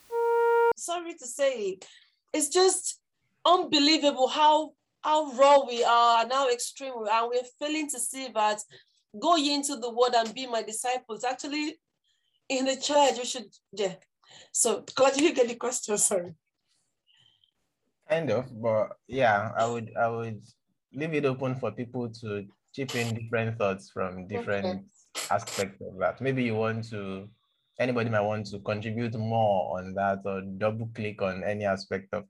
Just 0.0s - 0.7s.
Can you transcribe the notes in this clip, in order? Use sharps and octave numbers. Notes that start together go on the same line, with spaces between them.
A#4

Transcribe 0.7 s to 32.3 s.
Sorry to say. It's just unbelievable how how raw we are and how extreme we are. We're failing to see that go into the world and be my disciples. Actually, in the church, we should, yeah. So, Claude, you get the question? Sorry. Kind of, but yeah, I would I would leave it open for people to chip in different thoughts from different okay. aspects of that. Maybe you want to anybody might want to contribute more on that or double click on any aspect of